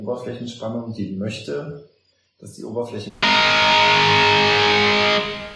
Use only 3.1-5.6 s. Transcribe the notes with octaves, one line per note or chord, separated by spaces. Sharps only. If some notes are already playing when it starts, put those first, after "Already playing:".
G#3 A#4